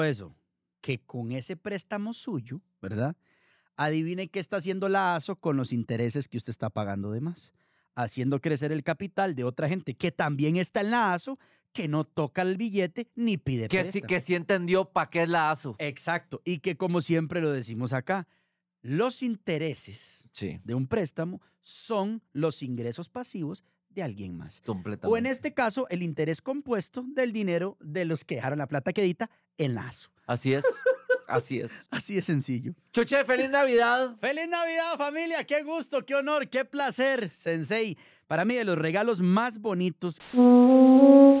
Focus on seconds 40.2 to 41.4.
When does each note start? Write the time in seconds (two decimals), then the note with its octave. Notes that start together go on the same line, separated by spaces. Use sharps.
40.35 B3
40.68 C4
40.98 C#4